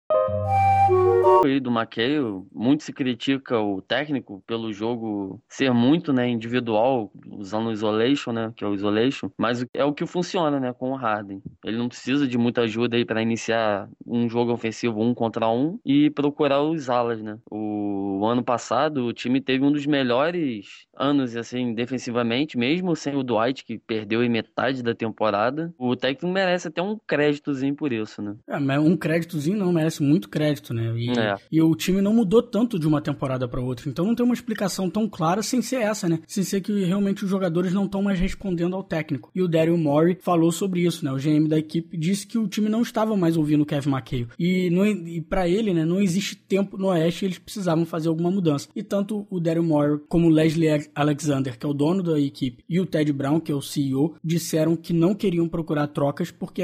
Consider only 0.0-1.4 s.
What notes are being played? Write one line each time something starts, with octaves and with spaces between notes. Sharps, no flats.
C5 D#5
G2
G5
F#4
A#4
F#4 D5 A#5